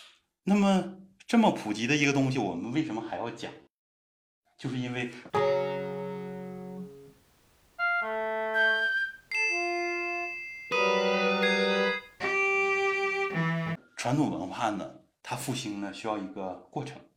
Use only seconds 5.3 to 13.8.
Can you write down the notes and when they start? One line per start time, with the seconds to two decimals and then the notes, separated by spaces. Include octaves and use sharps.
5.35 C#3 F#3 C#4 F#4 G#4 A#5
7.79 F5
8.02 A3
8.54 G6
9.32 A4 C7 E7
9.50 F4
10.72 F#3 G3 A#4 B4 D#6 D#7
11.43 G#6 C7
12.20 G4
13.32 E3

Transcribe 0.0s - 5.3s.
那么这么普及的一个东西，我们为什么还要讲？就是因为